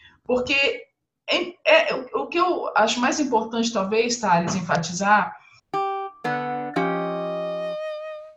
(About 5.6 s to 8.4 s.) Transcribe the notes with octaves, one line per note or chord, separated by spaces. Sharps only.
G4
D3 B3 D4
F3 C#4 G4 D#5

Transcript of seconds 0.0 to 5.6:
porque é, é, o que eu acho mais importante, talvez, Thales, enfatizar,